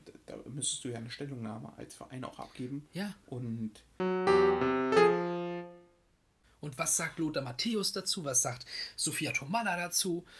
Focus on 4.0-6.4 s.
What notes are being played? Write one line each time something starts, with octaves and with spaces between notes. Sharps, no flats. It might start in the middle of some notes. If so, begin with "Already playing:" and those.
Already playing: F#3
E2 G4
C3
A4
F3 G#4